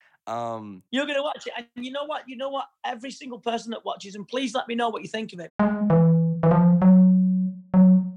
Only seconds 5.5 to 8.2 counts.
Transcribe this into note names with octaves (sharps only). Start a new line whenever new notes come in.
G#3
E3
E3
F3
F#3
F#3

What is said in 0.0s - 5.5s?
Um, You're gonna watch it, and you know what? You know what? Every single person that watches, and please let me know what you think of it,